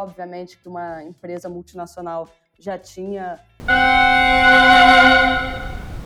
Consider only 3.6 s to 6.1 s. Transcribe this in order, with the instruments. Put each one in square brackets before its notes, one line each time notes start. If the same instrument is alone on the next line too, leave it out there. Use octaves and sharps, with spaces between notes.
[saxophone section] C4 F#5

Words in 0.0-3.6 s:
Obviamente que uma empresa multinacional já tinha